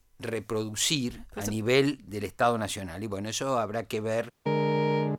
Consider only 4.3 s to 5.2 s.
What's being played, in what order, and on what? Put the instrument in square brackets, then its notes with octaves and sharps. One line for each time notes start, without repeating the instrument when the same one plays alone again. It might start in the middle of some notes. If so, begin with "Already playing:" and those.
[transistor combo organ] D3 G#3 [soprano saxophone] A#4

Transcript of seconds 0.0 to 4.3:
reproducir a Eso- nivel del Estado Nacional. Y bueno, eso habrá que ver.